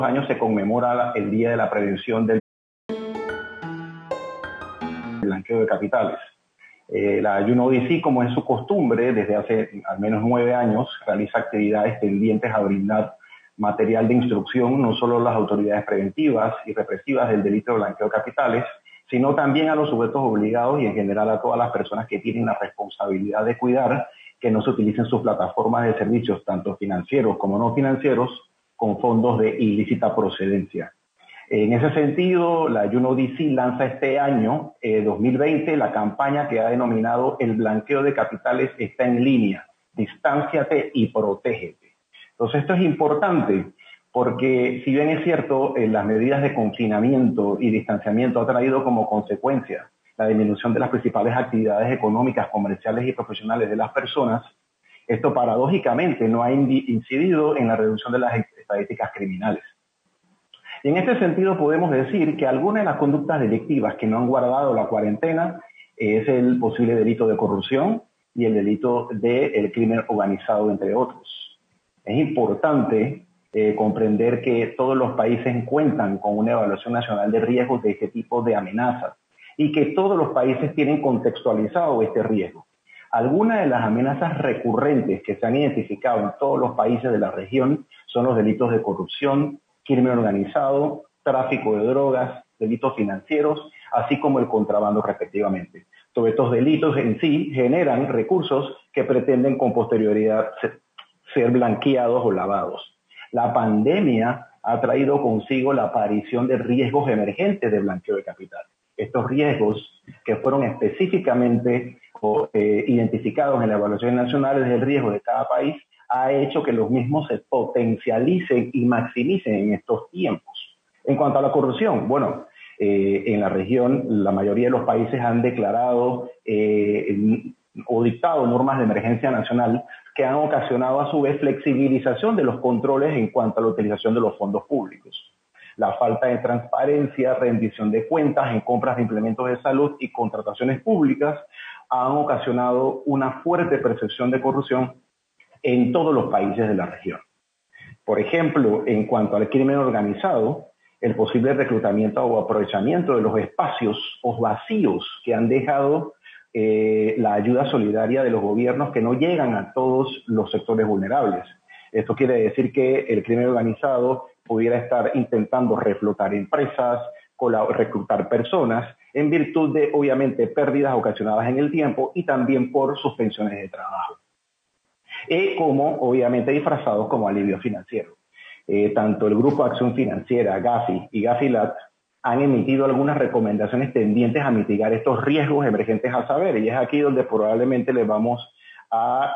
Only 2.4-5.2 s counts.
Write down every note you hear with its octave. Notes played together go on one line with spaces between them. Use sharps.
A3
A4
F#6
E3
C5
G6
D#6
E2
A#2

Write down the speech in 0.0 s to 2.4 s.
años se conmemora el Día de la Prevención del